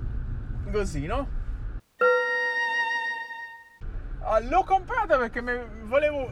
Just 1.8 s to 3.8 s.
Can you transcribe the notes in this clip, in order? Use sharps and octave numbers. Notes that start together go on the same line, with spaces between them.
B4 A#5